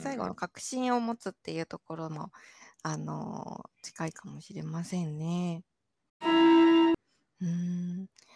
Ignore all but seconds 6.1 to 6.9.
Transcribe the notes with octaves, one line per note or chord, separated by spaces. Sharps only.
E4 A#5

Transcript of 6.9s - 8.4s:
うーん。